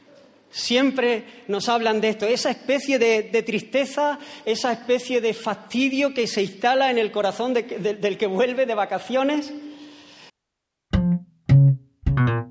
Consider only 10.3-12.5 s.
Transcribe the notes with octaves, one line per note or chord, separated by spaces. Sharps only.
F3
C#3
C#3
B2
A#2